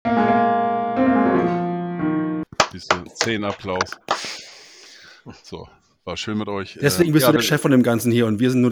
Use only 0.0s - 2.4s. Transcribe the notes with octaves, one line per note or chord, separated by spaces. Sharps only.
A#3
G#3
A#3
C4
A#3
G#3
F#3
F3
D#3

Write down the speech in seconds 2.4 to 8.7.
Diese 10 Applaus. So, war schön mit euch. Deswegen Äh, bist ja, du der Chef von dem Ganzen hier und wir sind nur